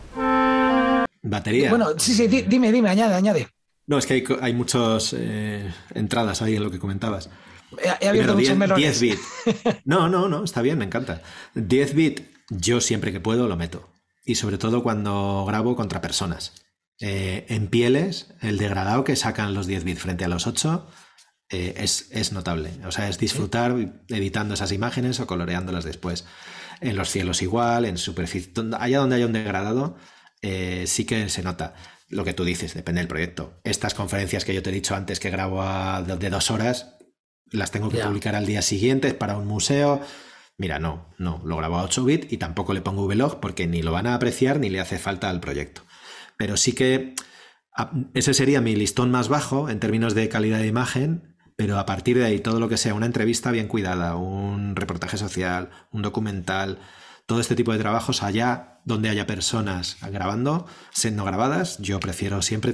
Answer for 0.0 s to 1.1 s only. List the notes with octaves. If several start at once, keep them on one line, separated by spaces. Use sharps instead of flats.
C4 A4
A#3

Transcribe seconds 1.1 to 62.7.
batería. Bueno, sí, sí, dime, dime, añade, añade. No, es que hay, hay muchas eh, entradas ahí en lo que comentabas. He, abierto muchos 10, melones. 10 bit. No, no, no, está bien, me encanta. 10 bit, yo siempre que puedo lo meto. Y sobre todo cuando grabo contra personas. Eh, en pieles, el degradado que sacan los 10 bits frente a los 8 eh, es, notable. O sea, es disfrutar editando esas imágenes o coloreándolas después. En los cielos igual, en superficie. Allá donde haya un degradado, eh, sí que se nota. Lo que tú dices, depende del proyecto. Estas conferencias que yo te he dicho antes que grabo de dos horas, las tengo que publicar al día siguiente para un museo. Mira, no, no, lo grabo a 8 bits y tampoco le pongo vlog porque ni lo van a apreciar ni le hace falta al proyecto. Pero sí que ese sería mi listón más bajo en términos de calidad de imagen, pero a partir de ahí todo lo que sea una entrevista bien cuidada, un reportaje social, un documental, todo este tipo de trabajos allá donde haya personas grabando, siendo grabadas, yo prefiero siempre